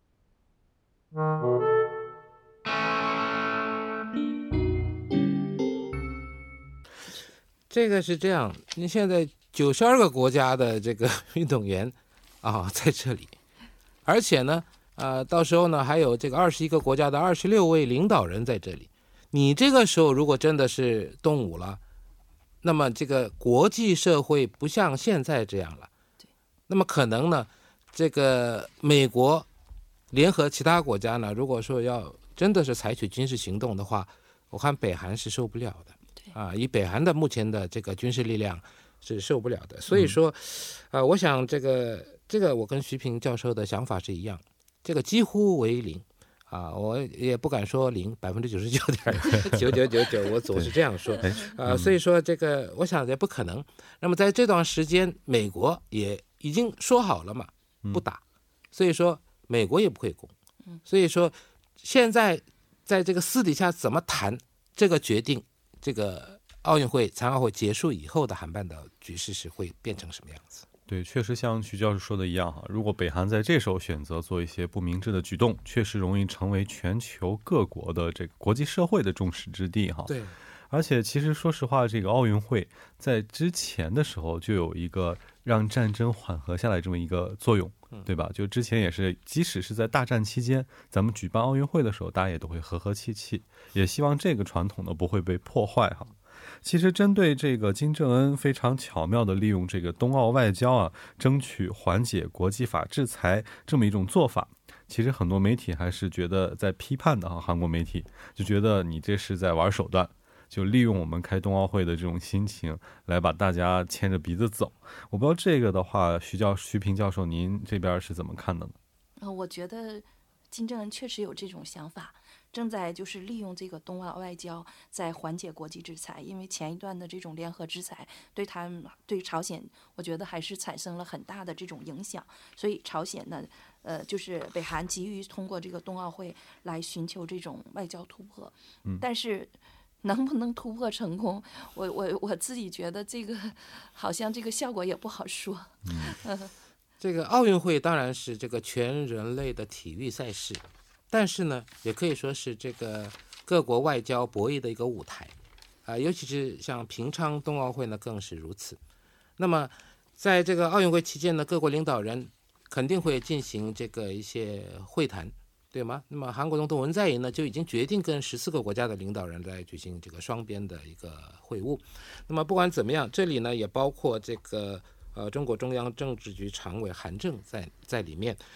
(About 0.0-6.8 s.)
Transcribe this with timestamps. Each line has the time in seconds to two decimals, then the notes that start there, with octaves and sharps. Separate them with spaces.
1.14 D#3
1.41 B2
1.59 A4
2.66 A3 C#4
4.13 A#3 D4
4.51 A#1 F2 A#2 D#4 F#4 C7
5.11 D3 G3 B3 C#4 E4 G4
5.59 C4 G4 A4 A#4
5.93 C2 C#3 E6 C#7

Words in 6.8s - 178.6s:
这个是这样。你现在九十二个国家的这个 运动员啊在这里，而且呢，呃，到时候呢还有这个二十一个国家的二十六位领导人在这里。你这个时候如果真的是动武了，那么这个国际社会不像现在这样了。对。那么可能呢，这个美国联合其他国家呢，如果说要真的是采取军事行动的话，我看北韩是受不了的。对。啊，以北韩的目前的这个军事力量是受不了的。所以说，啊，我想这个这个我跟徐平教授的想法是一样，这个几乎为零。啊，我也不敢说零百分之九十九点九九九九，我总是这样说。啊，所以说这个，我想也不可能。那么在这段时间，美国也已经说好了嘛，不打，所以说美国也不会攻。所以说现在在这个私底下怎么谈这个决定，这个奥运会残奥会结束以后的韩半岛局势是会变成什么样子？对，确实像徐教授说的一样哈，如果北韩在这时候选择做一些不明智的举动，确实容易成为全球各国的这个国际社会的众矢之的哈。对，而且其实说实话，这个奥运会在之前的时候就有一个让战争缓和下来这么一个作用，对吧？就之前也是，即使是在大战期间，咱们举办奥运会的时候，大家也都会和和气气，也希望这个传统呢不会被破坏哈。其实，针对这个金正恩非常巧妙的利用这个冬奥外交啊，争取缓解国际法制裁这么一种做法，其实很多媒体还是觉得在批判的啊。韩国媒体就觉得你这是在玩手段，就利用我们开冬奥会的这种心情来把大家牵着鼻子走。我不知道这个的话，徐教徐平教授您这边是怎么看的呢？呃，我觉得金正恩确实有这种想法，正在就是利用这个东亚外交在缓解国际制裁。因为前一段的这种联合制裁对他们对朝鲜，我觉得还是产生了很大的这种影响。所以朝鲜呢，呃，就是北韩急于通过这个冬奥会来寻求这种外交突破。嗯，但是。能不能突破成功？我我我自己觉得这个好像这个效果也不好说。嗯，这个奥运会当然是这个全人类的体育赛事，但是呢，也可以说是这个各国外交博弈的一个舞台啊，尤其是像平昌冬奥会呢，更是如此。那么，在这个奥运会期间呢，各国领导人肯定会进行这个一些会谈。对吗？那么韩国总统文在寅呢，就已经决定跟十四个国家的领导人来举行这个双边的一个会晤。那么不管怎么样，这里呢也包括这个呃中国中央政治局常委韩正在在里面。